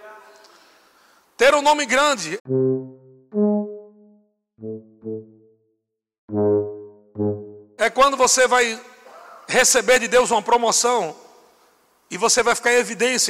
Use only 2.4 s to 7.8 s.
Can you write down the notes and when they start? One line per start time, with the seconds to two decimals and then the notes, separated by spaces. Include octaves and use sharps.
2.48 C3
3.34 G#3
4.61 A2
5.03 A2
6.31 G#2
7.16 G#2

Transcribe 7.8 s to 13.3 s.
é quando você vai receber de Deus uma promoção e você vai ficar em evidência,